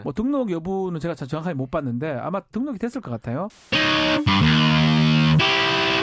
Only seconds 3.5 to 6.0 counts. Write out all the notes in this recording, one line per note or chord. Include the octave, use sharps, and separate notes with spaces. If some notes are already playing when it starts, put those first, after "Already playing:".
D#4 C#5
G2
D#2
E4 G4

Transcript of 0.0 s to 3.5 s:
뭐 등록 여부는 제가 정확하게 못 봤는데 아마 등록이 됐을 것 같아요.